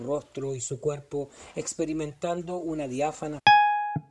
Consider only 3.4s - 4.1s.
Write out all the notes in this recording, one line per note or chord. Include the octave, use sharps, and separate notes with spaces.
G#5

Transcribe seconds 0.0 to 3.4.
rostro y su cuerpo experimentando una diáfana